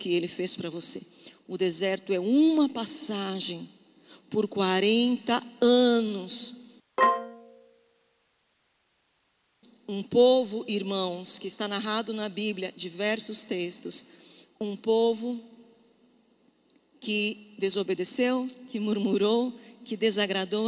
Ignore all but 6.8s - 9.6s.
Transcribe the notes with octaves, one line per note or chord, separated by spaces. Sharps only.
A#3 C5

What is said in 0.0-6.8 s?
que Ele fez para você. O deserto é uma passagem por 40 anos.